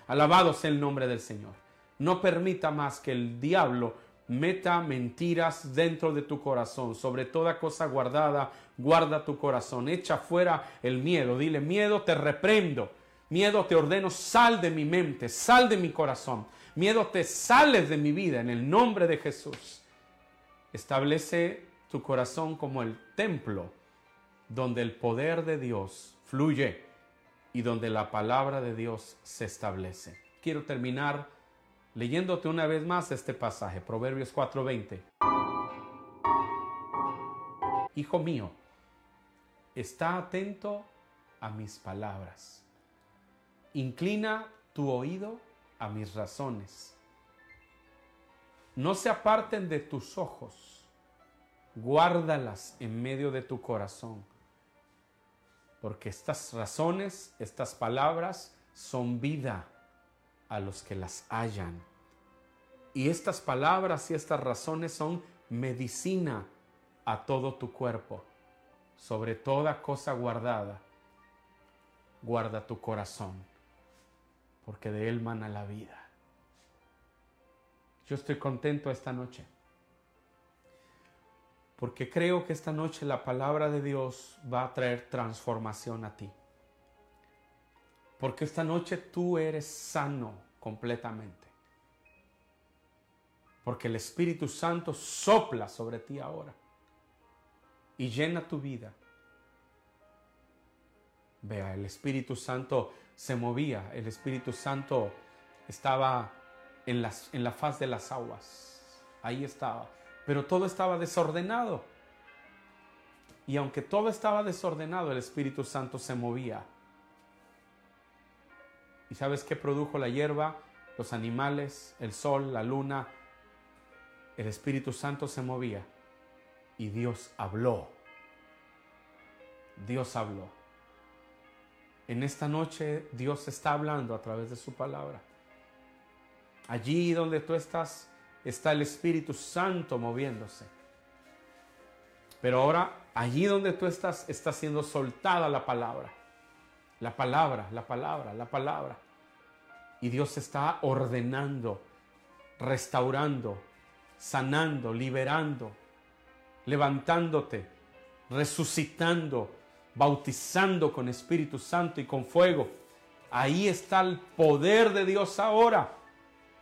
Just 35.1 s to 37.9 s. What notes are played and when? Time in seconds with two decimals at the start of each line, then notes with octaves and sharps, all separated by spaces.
35.21 B5 D6
36.24 A#5 C#6
36.93 A#5 C#6
37.62 G5 B5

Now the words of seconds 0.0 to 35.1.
Alabado sea el nombre del Señor. No permita más que el diablo meta mentiras dentro de tu corazón. Sobre toda cosa guardada, guarda tu corazón. Echa fuera el miedo. Dile, miedo, te reprendo. Miedo, te ordeno, sal de mi mente, sal de mi corazón. Miedo, te sales de mi vida en el nombre de Jesús. Establece tu corazón como el templo donde el poder de Dios fluye y donde la palabra de Dios se establece. Quiero terminar leyéndote una vez más este pasaje, Proverbios 4:20.